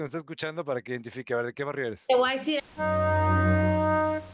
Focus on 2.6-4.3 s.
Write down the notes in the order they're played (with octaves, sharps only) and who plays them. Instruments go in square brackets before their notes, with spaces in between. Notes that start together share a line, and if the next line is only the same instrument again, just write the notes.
[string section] F#2 [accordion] D#4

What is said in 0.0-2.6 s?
me está escuchando, para que identifique. A ver, ¿de qué barrio eres? Te voy a decir